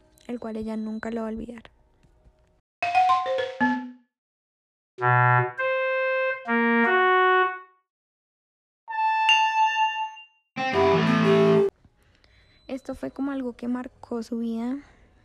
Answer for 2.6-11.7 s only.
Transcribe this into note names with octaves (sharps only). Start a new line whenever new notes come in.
F5
F#5
C6
C5
B4
B3
B2
C5
A#3
F#4
A5
F7
C4
F#2 E4 G4
E3 A3
B3
G4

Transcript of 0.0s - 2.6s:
el cual ella nunca lo va a olvidar.